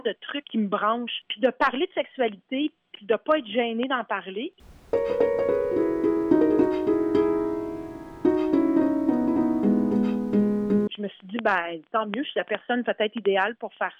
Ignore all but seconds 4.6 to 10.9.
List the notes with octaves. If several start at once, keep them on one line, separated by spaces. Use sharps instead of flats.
A#4 C#5
B4
A#4 C#5
C#5
G#4 B4
F#4
E4 G#4
E4 G#4
D#4 F#4
A#4
G#4
D#4 F#4
E4 G#4
E4 G#4
D#4 F#4
C#4 E4
D#4
C#4 E4
B3 D#4
E4
B3 D#4
G#3 B3
G#3 B3
G#3
G#3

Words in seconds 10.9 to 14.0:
Je me suis dit, ben, tant mieux, je suis la personne peut-être idéale pour faire